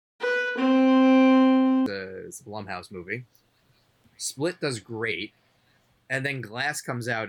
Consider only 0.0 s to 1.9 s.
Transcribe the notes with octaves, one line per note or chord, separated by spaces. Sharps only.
B4
C4